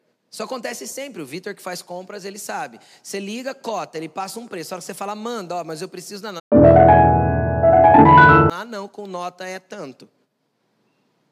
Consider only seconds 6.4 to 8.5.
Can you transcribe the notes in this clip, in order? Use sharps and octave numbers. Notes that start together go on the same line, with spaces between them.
E2 B2 A3 D5
E5
F#5
G#5
E5
F#5
G#5
E2 D3 A3 A5
B5
F#6
E6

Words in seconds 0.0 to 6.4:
Isso acontece sempre. O Vitor que faz compras, ele sabe. Você liga, cota, ele passa um preço. A hora que você fala, manda, ó, mas eu preciso nota.